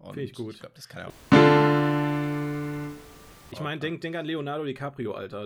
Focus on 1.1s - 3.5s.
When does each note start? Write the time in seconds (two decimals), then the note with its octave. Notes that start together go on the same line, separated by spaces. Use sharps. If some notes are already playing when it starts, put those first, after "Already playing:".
1.32 D3 D4 F4 A4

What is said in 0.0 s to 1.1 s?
Finde ich gut. Ich glaube, das kann er auch.